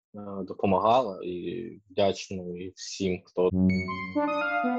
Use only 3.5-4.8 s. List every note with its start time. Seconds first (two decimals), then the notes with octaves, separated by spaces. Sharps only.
3.51 F#2
3.70 C#7
3.88 C6
4.15 D4
4.28 D#6
4.41 F5
4.64 B3